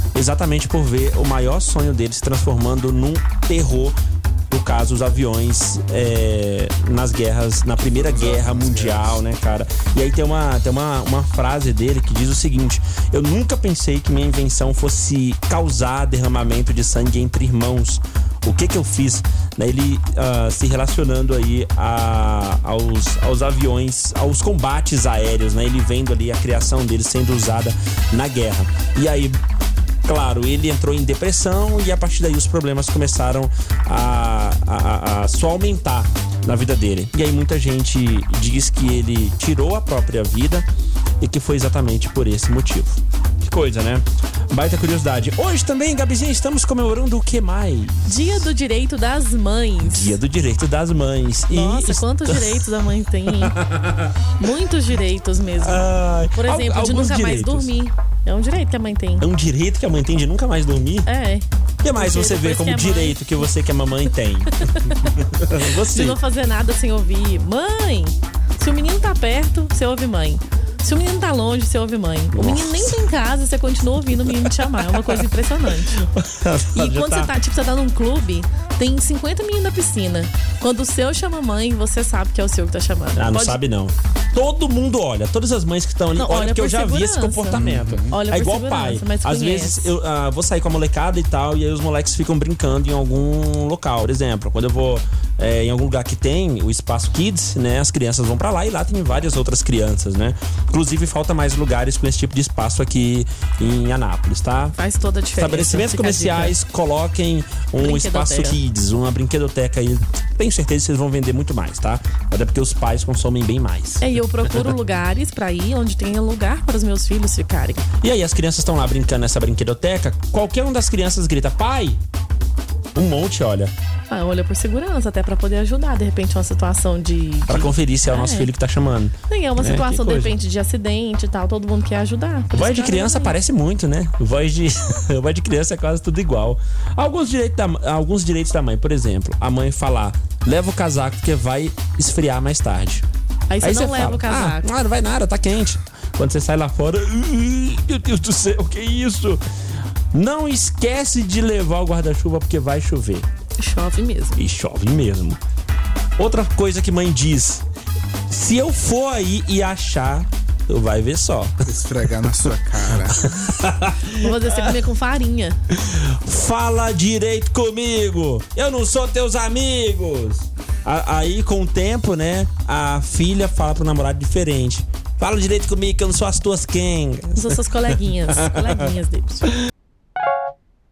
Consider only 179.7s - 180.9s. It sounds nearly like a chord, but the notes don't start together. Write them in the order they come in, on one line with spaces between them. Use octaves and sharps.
F#5 G#5 F5 C#5